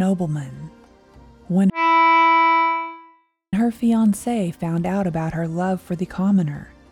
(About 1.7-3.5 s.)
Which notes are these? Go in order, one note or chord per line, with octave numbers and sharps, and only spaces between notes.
E4